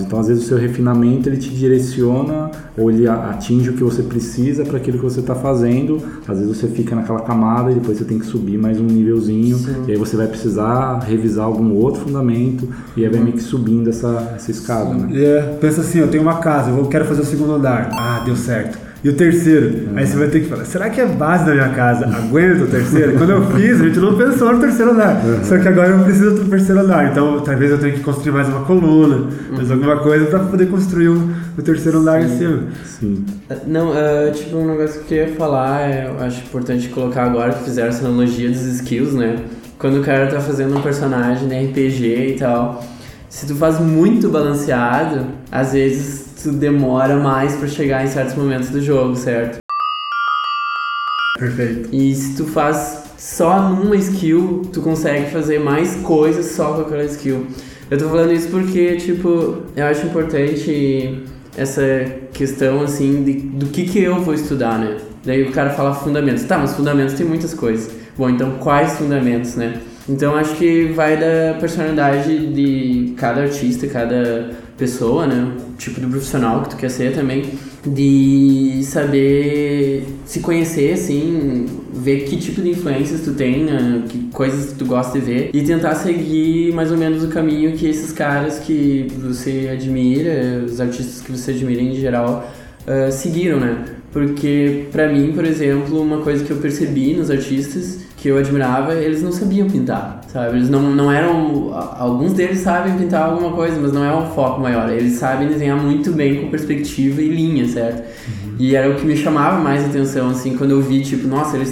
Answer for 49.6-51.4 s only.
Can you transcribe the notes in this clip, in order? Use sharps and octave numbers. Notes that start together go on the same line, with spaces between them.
D6
D#6
F6
D#6
D6
D#6
D#6
F6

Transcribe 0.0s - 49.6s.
Então, às vezes, o seu refinamento ele te direciona ou ele atinge o que você precisa para aquilo que você está fazendo. Às vezes, você fica naquela camada e depois você tem que subir mais um nívelzinho. E aí você vai precisar revisar algum outro fundamento e aí vai meio que subindo essa, essa escada, né? É, pensa assim, eu tenho uma casa, eu quero fazer o segundo andar. Ah, deu certo. E o terceiro? Aí você vai ter que falar, será que é a base da minha casa aguenta o terceiro? Quando eu fiz, a gente não pensou no terceiro andar. Só que agora eu preciso do terceiro andar. Então, talvez eu tenha que construir mais uma coluna, mais alguma coisa para poder construir o, o terceiro andar em cima. Sim. Não, é, tipo, um negócio que eu ia falar, é, eu acho importante colocar agora que fizeram essa analogia dos skills, né? Quando o cara tá fazendo um personagem de RPG e tal, se tu faz muito balanceado, às vezes tu demora mais pra chegar em certos momentos do jogo, certo?